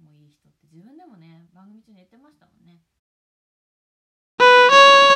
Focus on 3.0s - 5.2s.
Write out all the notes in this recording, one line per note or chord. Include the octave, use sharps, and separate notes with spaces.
B4
C#5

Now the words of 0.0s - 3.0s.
もういい人って。自分でもね番組中に言ってましたもんね。